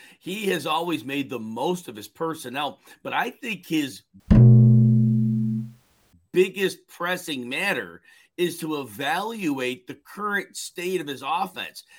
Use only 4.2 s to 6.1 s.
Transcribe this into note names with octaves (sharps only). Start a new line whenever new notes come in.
B2 A3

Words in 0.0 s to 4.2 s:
He has always made the most of his personnel, but I think his